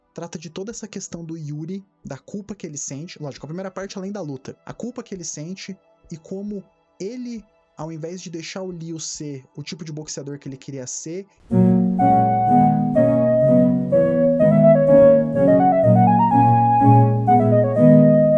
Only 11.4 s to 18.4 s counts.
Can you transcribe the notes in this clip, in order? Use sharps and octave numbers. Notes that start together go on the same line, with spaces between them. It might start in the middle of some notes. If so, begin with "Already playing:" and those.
A#2 F#3 A#3
A#2 G#3 C#4 F#5
D#3 G#3 B3
B2 A#3 C#4 D#5
C#3 F#3 B3
E3 B3 C#5
D#3 G#3 B3 D#5
E5
E5
C#5
D#3 A#3 C#4 C#5
C#3 F#3 C#4 C#5
D#5
F#5
E5
A#2 F#3 A#3 D#5
F#5
G#5
A#5
A#2 A#3 C#4 G#5
A#2 G#3 C#4
A#2 G#3 B3 F#5
E5
D#5
C#5
D#3 G#3 B3 D#5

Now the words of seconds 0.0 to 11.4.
trata de toda essa questão do Yuri, da culpa que ele sente. Lógico, a primeira parte além da luta. A culpa que ele sente e como ele ao invés de deixar o Liu ser o tipo de boxeador que ele queria ser,